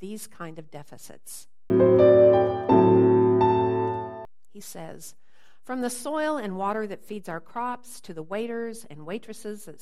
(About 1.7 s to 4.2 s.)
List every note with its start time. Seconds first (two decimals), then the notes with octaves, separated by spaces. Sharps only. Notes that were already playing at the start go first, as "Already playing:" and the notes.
Already playing: A2 F#3 C4
1.80 C5
1.99 D5
2.33 G5
2.69 A2 F#3 C4 A5
3.41 A5